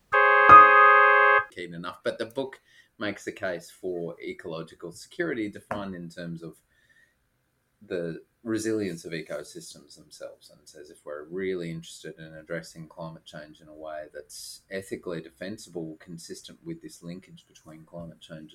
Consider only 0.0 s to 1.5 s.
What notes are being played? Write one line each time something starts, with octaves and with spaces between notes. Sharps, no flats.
G#4 C5 C#5
D#6